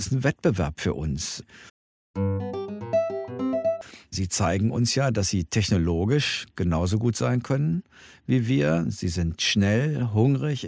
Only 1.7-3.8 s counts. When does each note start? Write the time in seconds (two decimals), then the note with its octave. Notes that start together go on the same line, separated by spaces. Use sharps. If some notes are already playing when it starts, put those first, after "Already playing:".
2.15 G2
2.40 B3
2.53 G4
2.68 G#3
2.81 A#2
2.93 E5
3.10 G4
3.28 B2
3.39 C4
3.53 E5
3.65 E5